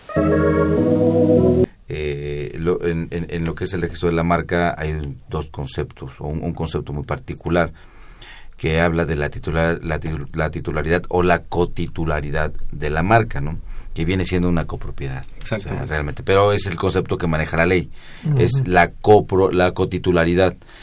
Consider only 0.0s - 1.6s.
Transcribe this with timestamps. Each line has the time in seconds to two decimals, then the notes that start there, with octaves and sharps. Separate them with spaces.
0.09 D#5
0.16 E2 D#3 G#3 C#5 E5
0.31 A#4 C#5
0.77 G#2 E3 B3 D#4
0.91 D#4
1.07 E4
1.21 D#4
1.36 E2 B2 F#3 E4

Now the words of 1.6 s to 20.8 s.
eh, en, lo que es el registro de la marca hay dos conceptos, o un, concepto muy particular que habla de la, titular, la, la, titularidad o la cotitularidad de la marca, ¿no? Que viene siendo una copropiedad. realmente. Pero es el concepto que maneja la ley. Es la, copro, la cotitularidad.